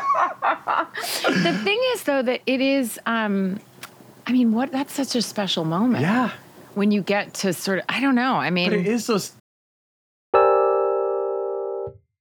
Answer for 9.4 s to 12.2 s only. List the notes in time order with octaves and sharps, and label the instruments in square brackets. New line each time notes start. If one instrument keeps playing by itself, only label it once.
[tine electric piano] G4 A#4 C5 D5 G#5 E6